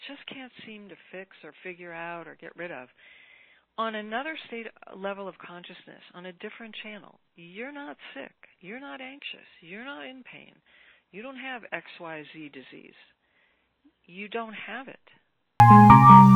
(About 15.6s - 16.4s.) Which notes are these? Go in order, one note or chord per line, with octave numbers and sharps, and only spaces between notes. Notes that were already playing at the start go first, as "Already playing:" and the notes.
Already playing: A#2 G#5 C6
G#3
C3 A#5 D6
G3